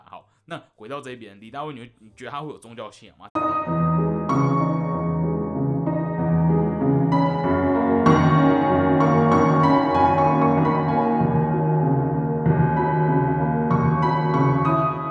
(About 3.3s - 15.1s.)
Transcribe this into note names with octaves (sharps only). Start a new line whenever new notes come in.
D#4 D#6
E2
G#3
C#3 C#6
D#4
E2
G#3
C#3
D#4
E2
G#3
C#3
C#4 B5
F#2
A#3
D#3 C#6
C#4
F#2
A#3 C#6
D#3 C#6
C#4 B5
F#2 G#5
C#6
A#3
C#6
D#3
B5
A#3 G#5
D#2
F#3
C#3
A#3
D#2
F#3 B5
C#3
A#3
D#2 C#6
F#3 B5
C#3 C#6
E4 D#6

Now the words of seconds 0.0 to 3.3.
好，那回到这一边，李大卫，你你觉得他会有宗教信仰吗？